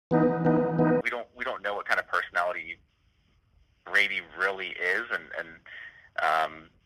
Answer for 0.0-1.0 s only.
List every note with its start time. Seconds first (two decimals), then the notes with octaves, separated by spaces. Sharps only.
0.11 E3 B3 D#4
0.45 E3 B3 D#4
0.79 E3 B3 D#4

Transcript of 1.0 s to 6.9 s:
We don't we don't know what kind of personality Brady really is, and and um,